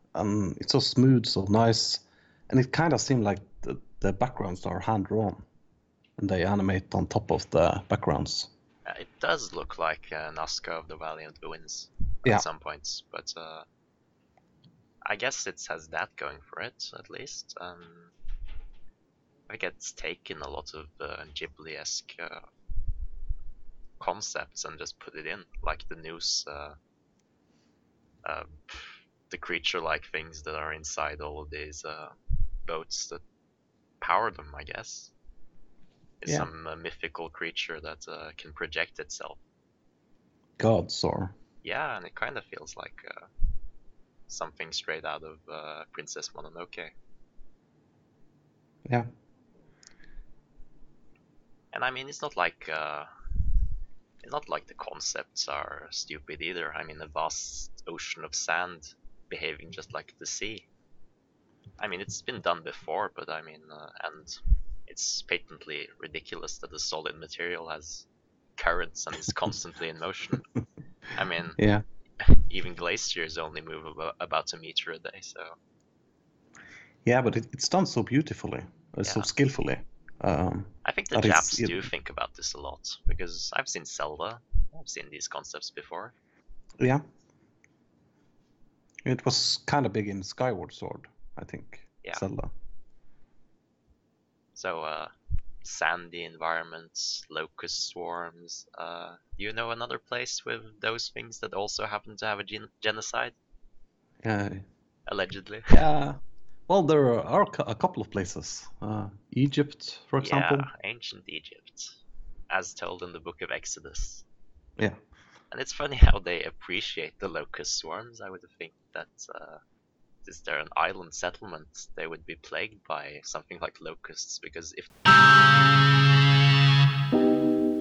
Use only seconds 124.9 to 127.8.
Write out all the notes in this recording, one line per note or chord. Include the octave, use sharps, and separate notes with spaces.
A#2 C#3 G3 A#5 E6 G6
B3 D#4 G4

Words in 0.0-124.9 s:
And it's so smooth, so nice, and it kind of seemed like the, the backgrounds are hand drawn, and they animate on top of the backgrounds. Uh, it does look like uh, Nausicaä of the Valiant Winds Yeah. at some points, but uh, I guess it has that going for it at least. Um, I think it's taken a lot of uh, Ghibli-esque uh, concepts and just put it in, like the nous, uh, uh, the creature-like things that are inside all of these uh, boats that power them. I guess Yeah. some uh, mythical creature that uh, can project itself. Gods or Yeah, and it kind of feels like uh, something straight out of uh, Princess Mononoke. yeah, And I mean, it's not like uh, it's not like the concepts are stupid either. I mean, a vast ocean of sand behaving just like the sea. I mean, it's been done before, but I mean, uh, and it's patently ridiculous that a solid material has currents and is constantly in motion. I mean, yeah, even glaciers only move about, about a meter a day, so yeah. But it, it's done so beautifully, uh, so skillfully. Um, I think the Japs it- do think about this a lot because I've seen Zelda, I've seen these concepts before. yeah, it was kind of big in Skyward Sword, I think. Yeah. Zelda. So, uh, sandy environments, locust swarms. Uh, do you know another place with those things that also happen to have a gen- genocide? Uh, Allegedly. yeah. Well, there are a couple of places. Uh, Egypt, for example. Yeah, ancient Egypt, as told in the Book of Exodus. Yeah. And it's funny how they appreciate the locust swarms. I would think that uh, there an island settlement, they would be plagued by something like locusts because if